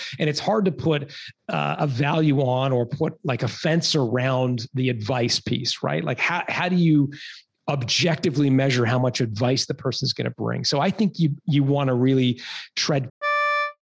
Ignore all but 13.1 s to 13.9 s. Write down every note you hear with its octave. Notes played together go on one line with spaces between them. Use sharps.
D5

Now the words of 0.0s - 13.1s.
and it's hard to put uh, a value on or put like a fence around the advice piece right like how, how do you objectively measure how much advice the person is going to bring. So I think you you want to really tread